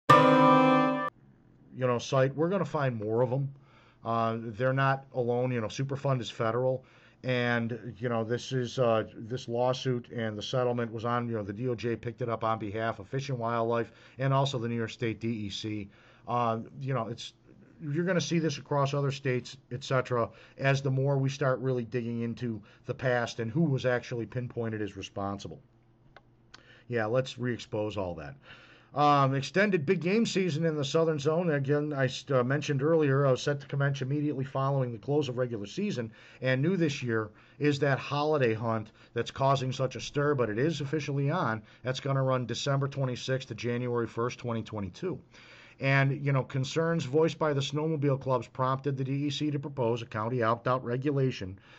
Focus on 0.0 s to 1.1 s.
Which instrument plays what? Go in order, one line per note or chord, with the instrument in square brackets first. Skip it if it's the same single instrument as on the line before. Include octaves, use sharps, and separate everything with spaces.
[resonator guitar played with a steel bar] D3 D#3 B4 [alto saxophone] C4 [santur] D5